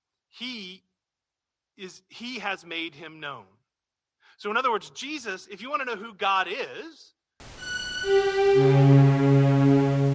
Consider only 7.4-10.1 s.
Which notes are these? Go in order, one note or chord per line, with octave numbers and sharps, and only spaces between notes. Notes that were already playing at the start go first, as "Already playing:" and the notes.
F#6
G4
C#3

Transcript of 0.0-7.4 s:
He is he has made him known. So in other words, Jesus, if you want to know who God is,